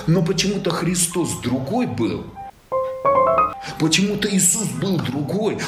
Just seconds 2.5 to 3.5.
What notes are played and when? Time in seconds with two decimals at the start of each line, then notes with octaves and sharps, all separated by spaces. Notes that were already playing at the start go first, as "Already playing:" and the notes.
2.72 C5 C6
3.05 C#5 C#6
3.15 C5 C6
3.26 E5 E6
3.38 D#6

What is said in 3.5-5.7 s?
Почему-то Иисус был другой.